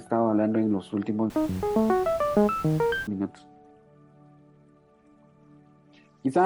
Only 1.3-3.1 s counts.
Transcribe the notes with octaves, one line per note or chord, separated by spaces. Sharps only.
D#4
F#2
G#4
A3
F#4
E5
D5
G#3
E6
D#3
A#4
G6